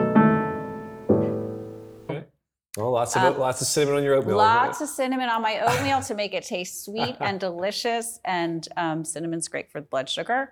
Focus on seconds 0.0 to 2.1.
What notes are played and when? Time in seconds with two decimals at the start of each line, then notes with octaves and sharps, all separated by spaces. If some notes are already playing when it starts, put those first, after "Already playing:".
Already playing: B2 F#3 A3 A4
0.15 A3 A4
1.09 A2 G3 B3